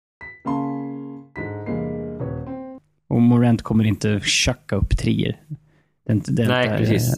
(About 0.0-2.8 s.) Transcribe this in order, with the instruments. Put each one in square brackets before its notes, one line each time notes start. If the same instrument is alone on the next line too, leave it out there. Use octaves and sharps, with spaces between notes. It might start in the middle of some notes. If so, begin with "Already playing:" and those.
[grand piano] B6
C#3 A#3 C#4 F5 A5 C6
G#2 D3 B6
E2 G2 C3 G#3 A#3 C7
D#1 B4 C#5
C4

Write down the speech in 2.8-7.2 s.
och Morant kommer inte tjacka upp treor. Den, den, Nej, där, precis.